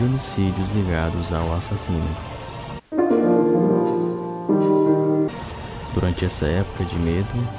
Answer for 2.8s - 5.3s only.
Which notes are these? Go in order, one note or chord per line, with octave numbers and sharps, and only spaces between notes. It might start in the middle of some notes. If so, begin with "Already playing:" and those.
D#4
D4 F4
A#3 D4
F3
D#3
F3
G3
F3
D#3 G3
D#3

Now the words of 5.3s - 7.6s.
Durante essa época de medo,